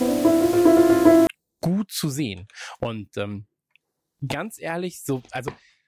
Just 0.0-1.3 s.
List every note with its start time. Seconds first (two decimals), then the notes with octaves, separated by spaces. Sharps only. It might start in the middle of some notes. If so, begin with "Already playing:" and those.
Already playing: B3 C4 E4
0.08 D4
0.25 E4
0.40 F4
0.53 F4
0.65 E4
0.77 F4
0.89 F4
1.05 E4